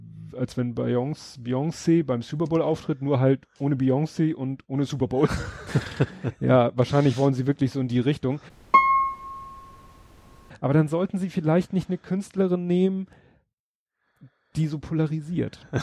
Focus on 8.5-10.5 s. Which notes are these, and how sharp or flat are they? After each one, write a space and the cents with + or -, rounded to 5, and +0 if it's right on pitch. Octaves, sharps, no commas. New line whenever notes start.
C#6 -45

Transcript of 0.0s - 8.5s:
als wenn Beyoncé, Beyoncé beim Super Bowl auftritt, nur halt ohne Beyoncé und ohne Super Bowl. ja, wahrscheinlich wollen sie wirklich so in die Richtung.